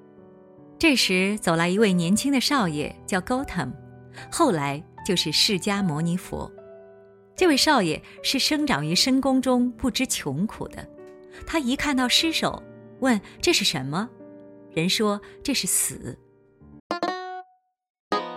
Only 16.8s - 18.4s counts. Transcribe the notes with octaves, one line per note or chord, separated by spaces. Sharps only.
F4
F4
F#4
F3 B3 D#4 G#4